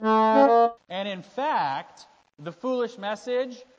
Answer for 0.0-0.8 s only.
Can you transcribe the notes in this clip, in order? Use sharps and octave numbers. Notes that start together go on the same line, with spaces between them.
A3
C#4
A#3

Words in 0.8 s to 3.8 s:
And in fact, the foolish message